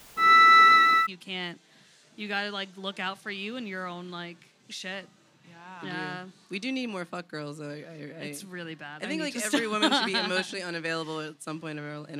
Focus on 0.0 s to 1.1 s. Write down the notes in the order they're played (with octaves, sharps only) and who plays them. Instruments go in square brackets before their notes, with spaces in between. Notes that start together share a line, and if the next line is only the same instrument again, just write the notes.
[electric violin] E6 B6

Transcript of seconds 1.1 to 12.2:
You can't. You got to like look out for you and your own like shit. Yeah. Yeah, We do need more fuck girls. Though. I, I, it's really bad. I think like every woman should be emotionally unavailable at some point in her, in